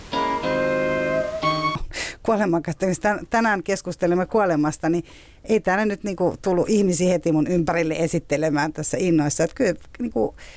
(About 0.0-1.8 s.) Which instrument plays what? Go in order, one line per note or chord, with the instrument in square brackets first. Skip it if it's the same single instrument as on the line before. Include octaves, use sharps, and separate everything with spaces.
[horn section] G#3 A#3 [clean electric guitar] C#4 E4 A#4 [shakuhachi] B5
[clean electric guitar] D#3 G#3 C4 [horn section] F#3 F4 C5 [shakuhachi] D#5
[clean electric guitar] D3 D#3 G4 [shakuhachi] D#5 [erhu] C#6